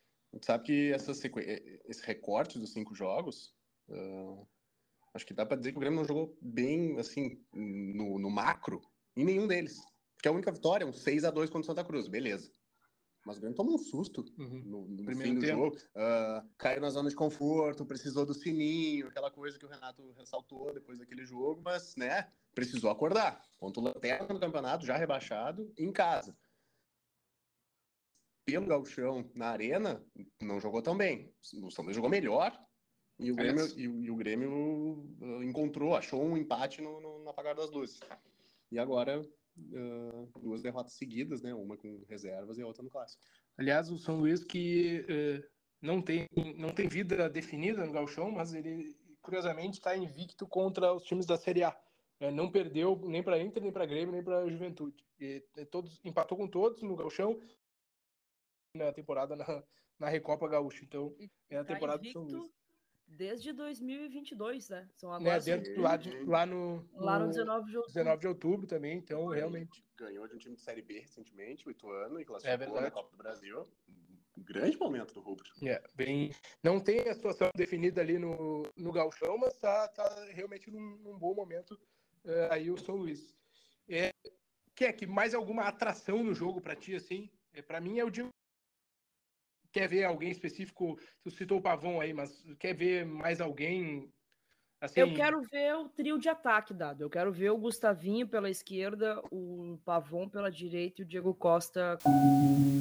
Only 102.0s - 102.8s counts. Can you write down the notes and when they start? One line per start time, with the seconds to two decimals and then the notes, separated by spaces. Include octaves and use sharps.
102.05 C#3 F#5
102.22 C#3
102.40 C#3
102.57 C#3